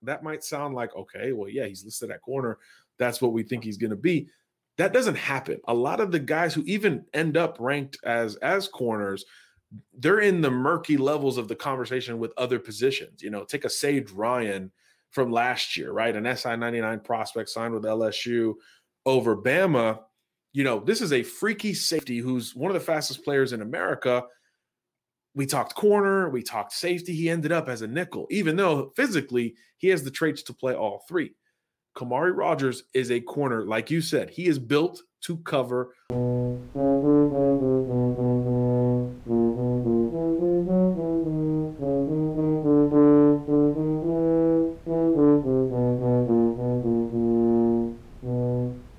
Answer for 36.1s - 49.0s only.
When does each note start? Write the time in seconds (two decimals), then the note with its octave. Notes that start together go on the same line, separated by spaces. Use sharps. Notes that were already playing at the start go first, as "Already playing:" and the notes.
Already playing: B2
36.75 C#3
37.03 D3
37.31 C#3
37.59 C3
37.87 B2
38.15 B2
38.43 B2
39.27 A#2
39.55 B2
39.83 A#2
40.11 E3
40.39 F3
40.67 F#3
40.95 E3
41.23 D#3
41.80 C#3
42.07 D#3
42.35 D#3
42.63 D3
42.92 D3
43.48 D3
43.75 D#3
44.03 E3
44.87 E3
45.15 D3
45.43 C3
45.71 B2
45.99 B2
46.27 A#2
46.55 B2
46.83 A#2
47.11 A#2
48.23 B2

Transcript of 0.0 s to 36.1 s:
That might sound like, okay, well, yeah, he's listed at corner. That's what we think he's going to be. That doesn't happen. A lot of the guys who even end up ranked as as corners they're in the murky levels of the conversation with other positions. You know, take a Sage Ryan from last year, right? An SI 99 prospect signed with LSU over Bama. You know, this is a freaky safety who's one of the fastest players in America. We talked corner, we talked safety. He ended up as a nickel, even though physically he has the traits to play all three. Kamari Rogers is a corner, like you said, he is built to cover